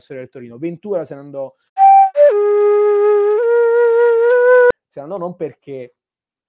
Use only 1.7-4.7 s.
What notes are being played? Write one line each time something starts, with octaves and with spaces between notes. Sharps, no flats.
G5
D5
G#4
B4
A#4
B4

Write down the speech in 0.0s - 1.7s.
storia del Torino. Ventura se ne andò,